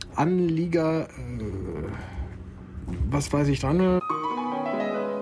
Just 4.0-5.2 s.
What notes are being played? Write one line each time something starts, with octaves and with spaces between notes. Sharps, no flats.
D#6
D#3 C#6
B5
B3
G#5
C#4 G5
E5
G#3
D#5
C#4 B4